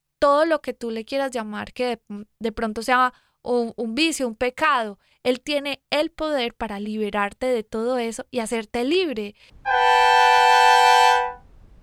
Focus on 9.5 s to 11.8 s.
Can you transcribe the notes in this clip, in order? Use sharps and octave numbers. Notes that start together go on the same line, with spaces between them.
B4 F#5 G5 A5